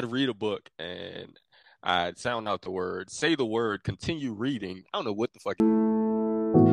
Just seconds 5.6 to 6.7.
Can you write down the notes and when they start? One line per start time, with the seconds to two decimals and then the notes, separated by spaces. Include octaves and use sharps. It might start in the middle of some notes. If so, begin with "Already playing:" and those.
Already playing: A3 E4 A4
6.54 A2 E3 B3 F#4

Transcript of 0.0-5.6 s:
read a book and I'd sound out the word, say the word, continue reading. I don't know what the fuck